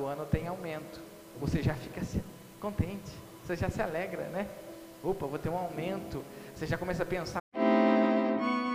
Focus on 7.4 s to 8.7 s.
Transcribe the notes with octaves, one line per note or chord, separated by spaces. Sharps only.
A3 C4 C#4 D#4 E4 G4
B3 C#6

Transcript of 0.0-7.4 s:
ano tem aumento. Você já fica contente, você já se alegra, né? Opa, vou ter um aumento. Você já começa a pensar